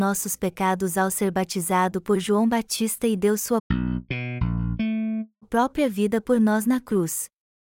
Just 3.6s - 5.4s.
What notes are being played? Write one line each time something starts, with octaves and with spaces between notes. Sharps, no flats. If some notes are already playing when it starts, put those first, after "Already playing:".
B1
B2
A#1
A3